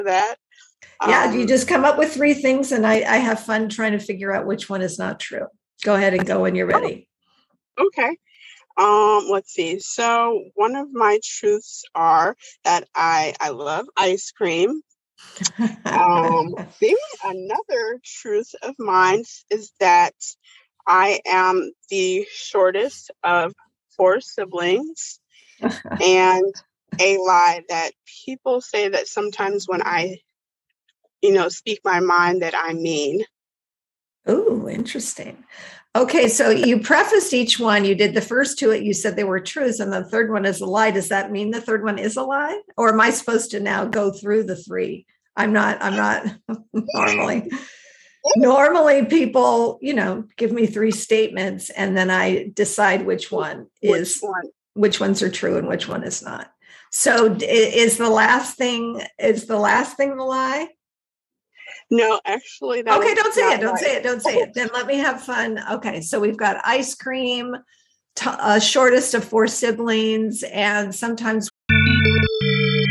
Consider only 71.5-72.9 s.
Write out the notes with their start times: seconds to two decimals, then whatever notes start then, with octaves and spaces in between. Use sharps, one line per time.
71.69 F#2 D3 A3
71.87 B3
72.05 A4
72.23 A4
72.41 C#3 G3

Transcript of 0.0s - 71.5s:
that. Yeah, um, you just come up with three things, and I, I have fun trying to figure out which one is not true. Go ahead and go when you're oh, ready. Okay. Um, let's see. So one of my truths are that I I love ice cream. um, maybe another truth of mine is that I am the shortest of four siblings, and a lie that people say that sometimes when I, you know, speak my mind that I mean. Oh, interesting. Okay, so you prefaced each one. You did the first two. You said they were truths, and the third one is a lie. Does that mean the third one is a lie, or am I supposed to now go through the three? I'm not. I'm not normally. normally, people, you know, give me three statements, and then I decide which one is which, one? which ones are true and which one is not. So, is the last thing is the last thing the lie? No, actually, that okay. Don't say it. Don't right. say it. Don't say it. Then let me have fun. Okay, so we've got ice cream, t- uh, shortest of four siblings, and sometimes